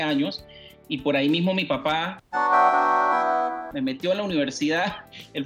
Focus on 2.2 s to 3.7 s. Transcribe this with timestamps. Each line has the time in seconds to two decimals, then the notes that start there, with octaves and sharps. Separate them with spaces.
2.33 F#3 B3 D4 F#4 F#5 A5
2.52 E5 G5
2.72 F#3 B3 D4 F#4
3.11 B3 E4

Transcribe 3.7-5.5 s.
me metió a la universidad, él